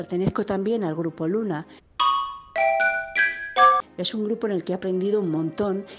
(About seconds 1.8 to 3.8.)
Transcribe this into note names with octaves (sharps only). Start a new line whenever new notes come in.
B5 C#6 D#6
E5 G5 D7
F#6 D7
G6 G#6 B6 D7
C5 F#5 D6 G#6